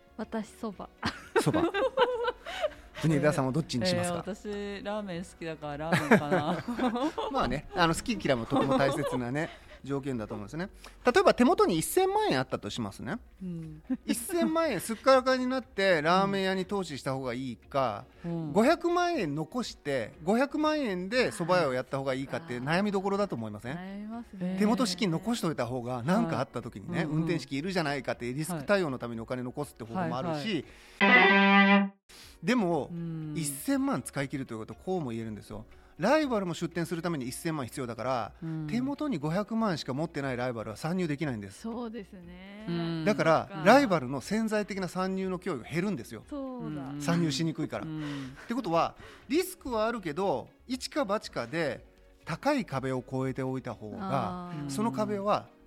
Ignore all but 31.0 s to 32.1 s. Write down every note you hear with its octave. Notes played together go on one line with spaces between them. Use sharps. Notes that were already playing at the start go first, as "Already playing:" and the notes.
G3
B3
F#3
G4
G3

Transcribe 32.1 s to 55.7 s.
でも、うん。1000万使い切るということはこうも言えるんですよ ライバルも出店するために1000万必要だから、うん。手元に500万しか持ってないライバルは参入できないんです。そうですね。うん。だからライバルの潜在的な参入の脅威が減るんですよ。そうだ。うん。参入しにくいから、っうん。てことはリスクはあるけど一か八かで高い壁を越えておいた方がその壁は